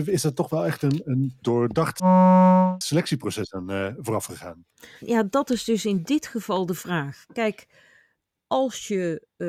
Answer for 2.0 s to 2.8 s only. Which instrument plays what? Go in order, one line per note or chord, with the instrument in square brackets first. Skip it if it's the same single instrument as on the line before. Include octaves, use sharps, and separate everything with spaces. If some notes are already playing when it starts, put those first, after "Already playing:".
[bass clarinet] F#3